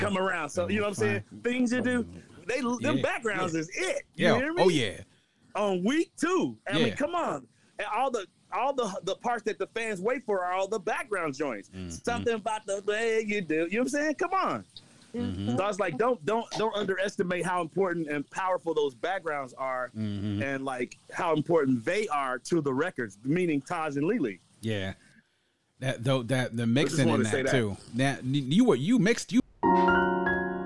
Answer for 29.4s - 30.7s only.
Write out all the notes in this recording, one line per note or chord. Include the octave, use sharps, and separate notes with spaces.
F#3 C#4 F4 A#5
F6
F#6
G#6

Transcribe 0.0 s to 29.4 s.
come around. So you know what I'm saying? Things you do, they them Yeah. backgrounds is it. You Yeah. hear me? Oh yeah. on Weak two. I Yeah. mean, come on. And all the all the the parts that the fans wait for are all the background joints. Mm-hmm. Something about the way you do. You know what I'm saying? Come on. Mm-hmm. So I was like, don't don't don't underestimate how important and powerful those backgrounds are, Mm-hmm. and like how important they are to the records. Meaning Taj and LeeLee. Yeah. That though that the mixing in that, that. too. Now you were you mixed you